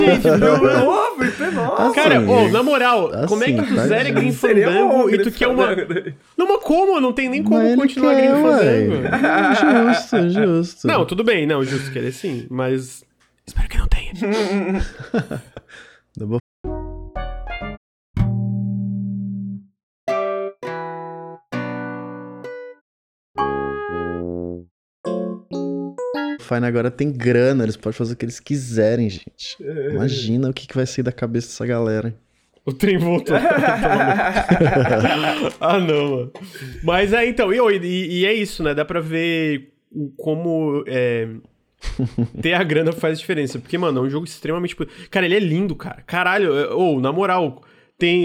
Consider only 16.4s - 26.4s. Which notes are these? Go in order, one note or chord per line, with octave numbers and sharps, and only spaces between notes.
F1 D#4 F#4
E1 C#5 D5 F#5
F5 G#5
G1 G#3 D5 F5
A#2 G3
G3 G4 E5
E3 F#4 B4
B2 F#3 B3 D4
B4
C#2 G#4 G#5 C#6
F2
F#3 A3 F4 C5 C#5
F3 C#4 G#4
B4
D4 G#5 A#5 F6 G#6 B6